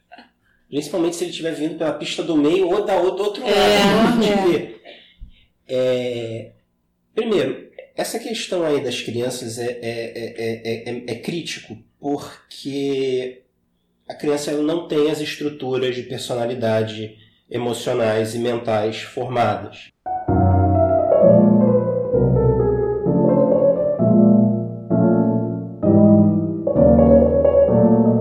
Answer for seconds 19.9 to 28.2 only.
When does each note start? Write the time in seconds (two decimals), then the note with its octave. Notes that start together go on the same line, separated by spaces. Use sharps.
20.06 F#5
20.28 F#2 D#3 F#3 F5
20.51 F5
20.75 E5
20.82 F5
20.89 E5
20.98 D#5
21.12 C#5
21.21 A#2 F3 G#3 D5
21.61 C5
21.67 B4
22.05 B4
22.13 C2 B2 F#3 A#4
22.36 A4
22.59 G#4
22.83 G#4
23.06 C#3 F3 A3 D4 A4
23.24 C#5
23.29 C5
23.51 C#5
23.76 D5
23.99 A#2 F3 G#3 E5
24.90 A#2 F3 A3 C#4 E5
25.83 G#2 E3 G3 D#5
26.67 C#5
26.75 D#2 C#3 F#3 A#3 D5
26.98 C#5
27.22 C#5
27.45 C#5
27.68 A#2 F#3 A3 D5
28.05 D#5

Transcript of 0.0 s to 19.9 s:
Principalmente se ele estiver vindo pela pista do meio ou da ou do outro lado. É, é. ver. É, primeiro, essa questão aí das crianças é, é, é, é, é- é crítico, porque a criança ela não tem as estruturas de personalidade emocionais e mentais formadas.